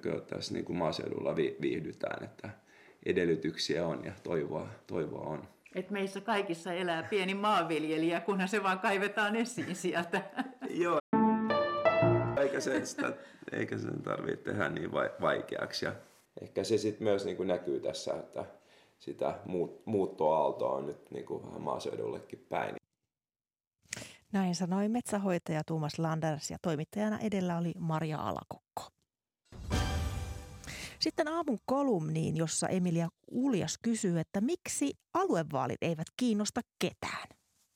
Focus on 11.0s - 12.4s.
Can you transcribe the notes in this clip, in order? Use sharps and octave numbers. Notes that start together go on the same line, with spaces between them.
A3
D5
E5
A#1